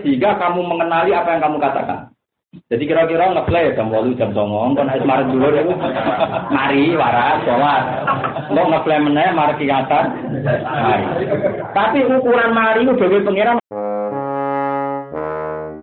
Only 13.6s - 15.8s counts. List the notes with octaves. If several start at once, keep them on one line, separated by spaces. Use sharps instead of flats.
G#2
C#3
D#2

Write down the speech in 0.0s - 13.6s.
sehingga kamu mengenali apa yang kamu katakan. Jadi kira-kira ngeplay jam walu jam songong, kan harus marah dulu deh. Mari waras, sholat. Lo ngeplay meneh marah kiatan. Tapi ukuran mari bagi pangeran